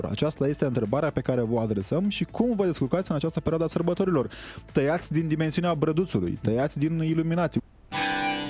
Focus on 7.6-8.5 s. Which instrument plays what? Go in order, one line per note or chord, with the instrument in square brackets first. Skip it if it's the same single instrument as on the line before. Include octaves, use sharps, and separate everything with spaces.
[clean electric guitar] C2 B4 G#5 [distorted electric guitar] D3 [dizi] G5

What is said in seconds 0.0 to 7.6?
Aceasta este întrebarea pe care vă adresăm și cum vă descurcați în această perioadă a sărbătorilor. Tăiați din dimensiunea brăduțului, tăiați din iluminații.